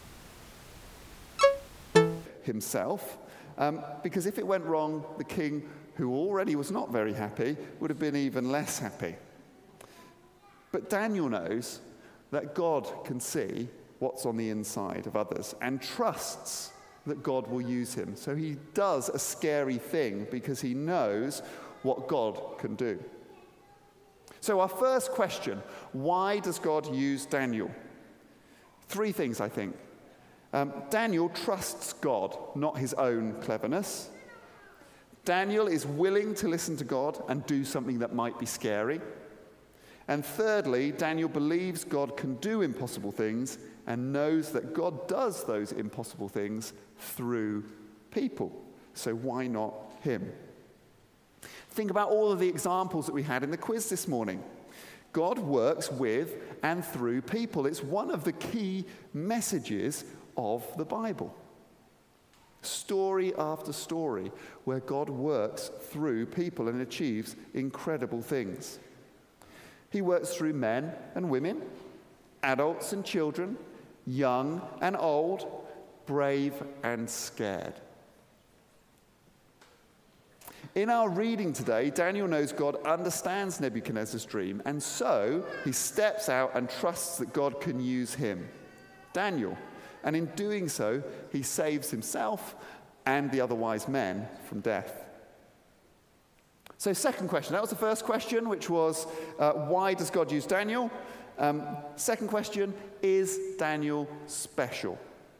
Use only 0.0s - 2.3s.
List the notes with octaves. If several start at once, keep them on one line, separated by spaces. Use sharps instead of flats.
C#5 C#6 E6
E3 A4 A6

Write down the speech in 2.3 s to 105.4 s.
himself, um, because if it went wrong, the king, who already was not very happy, would have been even less happy. But Daniel knows that God can see what's on the inside of others and trusts that God will use him. So he does a scary thing because he knows what God can do. So, our first question why does God use Daniel? Three things, I think. Um, Daniel trusts God, not his own cleverness. Daniel is willing to listen to God and do something that might be scary. And thirdly, Daniel believes God can do impossible things and knows that God does those impossible things through people. So why not him? Think about all of the examples that we had in the quiz this morning. God works with and through people. It's one of the key messages of the Bible. Story after story where God works through people and achieves incredible things. He works through men and women, adults and children, young and old, brave and scared. In our reading today, Daniel knows God understands Nebuchadnezzar's dream, and so he steps out and trusts that God can use him, Daniel. And in doing so, he saves himself and the other wise men from death. So, second question. That was the first question, which was uh, why does God use Daniel? Um, second question is Daniel special?